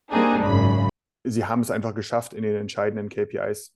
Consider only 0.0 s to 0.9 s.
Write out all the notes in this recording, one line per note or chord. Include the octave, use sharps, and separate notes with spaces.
G3 A#3 C4 D4 D#4 G#4
G#1 F#2 C#3 B5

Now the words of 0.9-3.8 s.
sie haben es einfach geschafft in den entscheidenden KPIs.